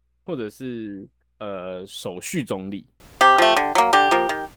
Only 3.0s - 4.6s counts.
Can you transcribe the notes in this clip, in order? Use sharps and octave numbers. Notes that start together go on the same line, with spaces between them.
C3 G4
F3 A3
D3
F#3 A#3
D3 G4
F3 A#3
D#3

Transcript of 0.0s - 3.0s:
或者是呃手续中立。